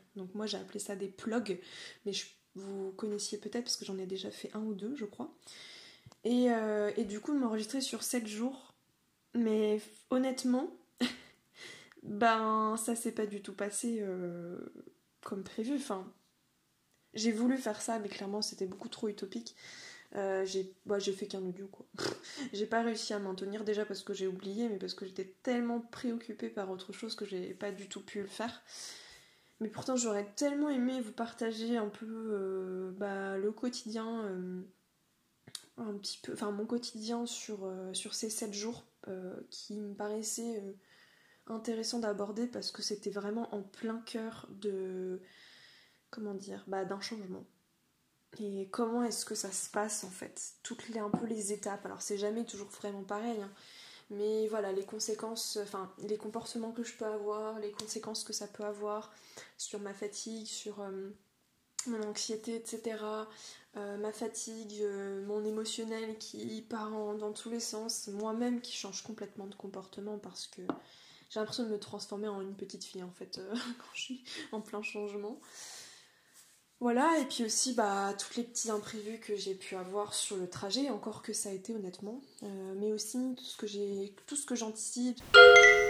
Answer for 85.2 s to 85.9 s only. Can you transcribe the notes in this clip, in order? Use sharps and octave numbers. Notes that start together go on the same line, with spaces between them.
G#4 B4 F5 F6
C7
B6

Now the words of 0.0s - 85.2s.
Donc moi j'ai appelé ça des plugs, mais vous connaissiez peut-être parce que j'en ai déjà fait un ou deux je crois. Et, euh, et du coup m'enregistrer sur 7 jours. Mais honnêtement, ben ça s'est pas du tout passé euh, comme prévu. Enfin, j'ai voulu faire ça, mais clairement c'était beaucoup trop utopique. Euh, j'ai bah, fait qu'un audio quoi. j'ai pas réussi à m'en tenir déjà parce que j'ai oublié, mais parce que j'étais tellement préoccupée par autre chose que j'ai pas du tout pu le faire. Mais pourtant j'aurais tellement aimé vous partager un peu euh, bah, le quotidien, euh, un petit peu, enfin mon quotidien sur, sur ces 7 jours qui me paraissait intéressant d'aborder parce que c'était vraiment en plein cœur de comment dire, bah, d'un changement. Et comment est-ce que ça se passe en fait? Toutes les, un peu les étapes. Alors c'est jamais toujours vraiment pareil, hein. mais voilà, les conséquences, enfin les comportements que je peux avoir, les conséquences que ça peut avoir sur ma fatigue, sur euh, mon anxiété, etc. Euh, ma fatigue, euh, mon émotionnel qui part dans tous les sens, moi-même qui change complètement de comportement parce que j'ai l'impression de me transformer en une petite fille en fait quand je suis en plein changement. Voilà, et puis aussi bah, tous les petits imprévus que j'ai pu avoir sur le trajet, encore que ça a été honnêtement, euh, mais aussi tout ce que ce j'anticipe,